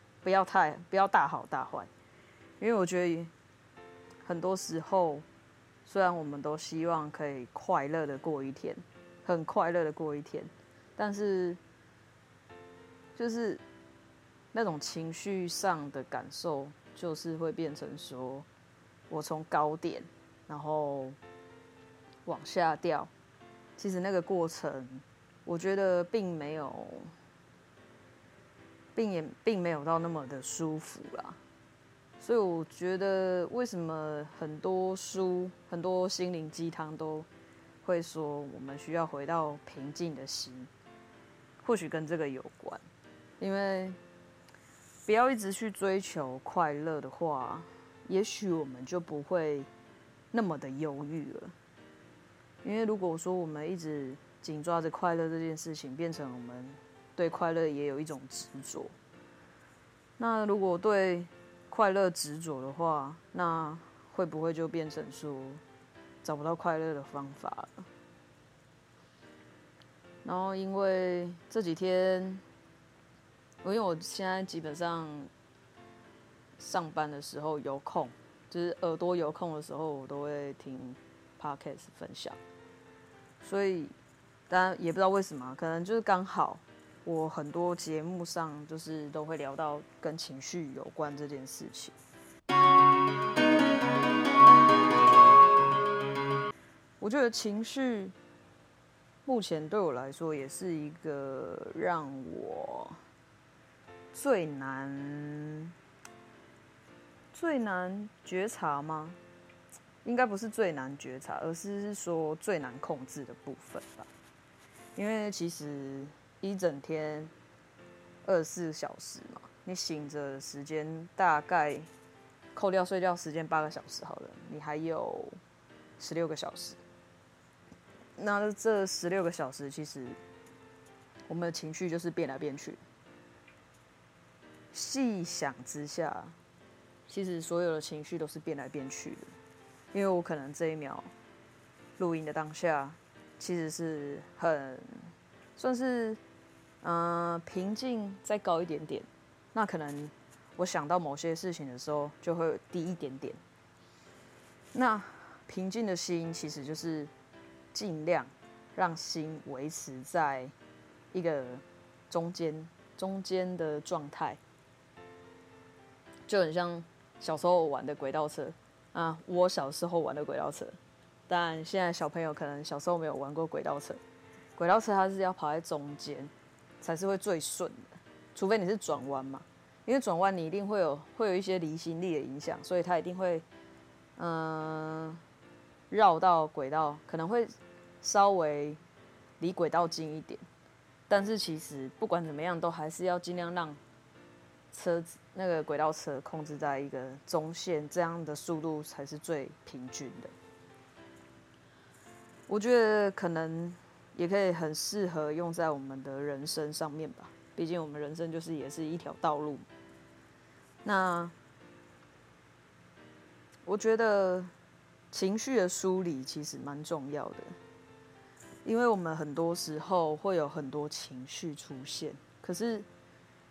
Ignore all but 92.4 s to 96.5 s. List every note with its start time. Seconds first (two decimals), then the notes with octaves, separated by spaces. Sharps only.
92.49 C#3 C#4 F#4
92.63 F#3
92.78 C#3
92.92 C#3
93.07 G#3
93.22 G#3
93.36 G#3 B3 D#4
93.52 G#3
93.59 C#4
93.66 G#3
93.81 C#3 B3
93.95 G#3
94.03 B3 D#4
94.10 G#3
94.25 G#3 C#4 F#4
94.39 C#3
94.47 B3 D#4
94.54 G#3
94.69 B2 D#4 G#4
94.83 B2
94.90 F#4 B4
94.98 F#3
95.07 D#5
95.13 B2 G#4 C#5
95.27 F#3
95.42 F#3
95.57 C#3
95.71 G#3
95.86 G#3
96.01 C#3
96.15 C#3
96.30 G#3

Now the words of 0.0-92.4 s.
不要太不要大好大坏，因为我觉得很多时候，虽然我们都希望可以快乐的过一天，很快乐的过一天，但是就是那种情绪上的感受，就是会变成说。我从高点，然后往下掉，其实那个过程，我觉得并没有，并也并没有到那么的舒服啦。所以我觉得，为什么很多书、很多心灵鸡汤都会说，我们需要回到平静的心，或许跟这个有关。因为不要一直去追求快乐的话。也许我们就不会那么的忧郁了，因为如果说我们一直紧抓着快乐这件事情，变成我们对快乐也有一种执着。那如果对快乐执着的话，那会不会就变成说找不到快乐的方法了？然后因为这几天，因为我现在基本上。上班的时候有空，就是耳朵有空的时候，我都会听 podcast 分享。所以，当然也不知道为什么，可能就是刚好我很多节目上就是都会聊到跟情绪有关这件事情。